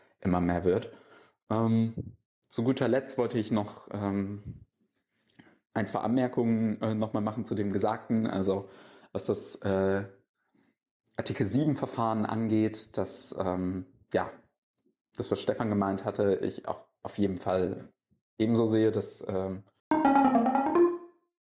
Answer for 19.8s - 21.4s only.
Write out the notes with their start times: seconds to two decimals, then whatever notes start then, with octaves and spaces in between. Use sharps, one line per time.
19.91 D#4
20.05 C#4
20.15 C#4
20.25 C4
20.35 A#3
20.46 C4
20.55 C#4
20.66 D#4
20.75 F4